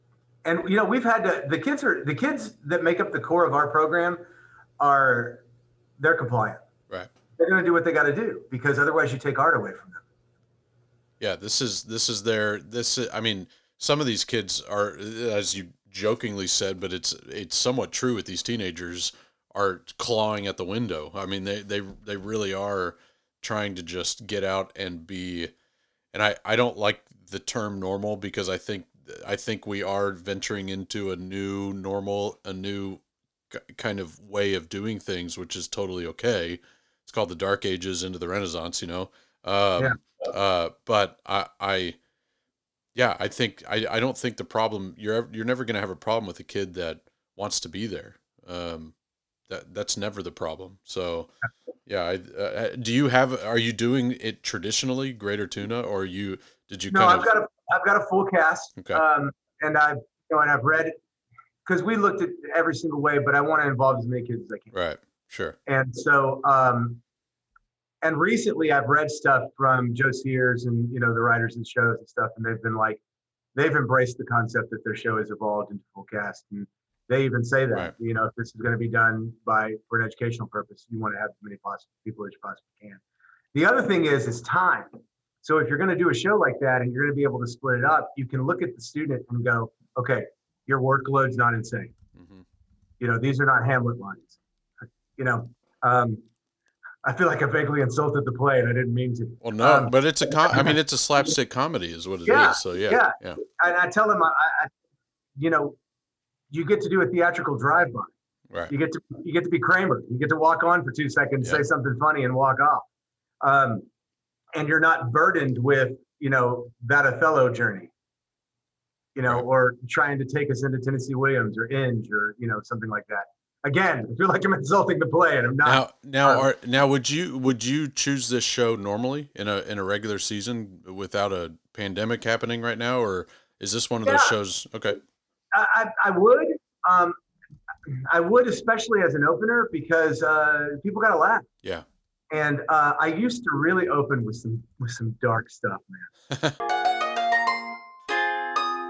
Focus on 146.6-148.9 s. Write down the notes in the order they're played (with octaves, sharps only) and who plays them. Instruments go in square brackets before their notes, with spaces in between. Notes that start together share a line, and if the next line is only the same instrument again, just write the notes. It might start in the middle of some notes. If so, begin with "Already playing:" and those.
Already playing: [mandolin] A#3 F4 G#4
F#5
F#5
D#5
F5
A#5
C6
C4 F4 G#4
D#6